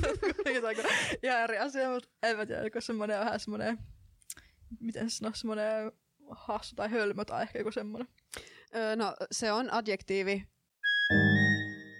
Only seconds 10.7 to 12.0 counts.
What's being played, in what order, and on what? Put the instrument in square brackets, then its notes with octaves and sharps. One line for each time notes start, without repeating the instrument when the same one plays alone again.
[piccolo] G#6
[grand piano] G#2 D#3 G3 [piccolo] A6
[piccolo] A#6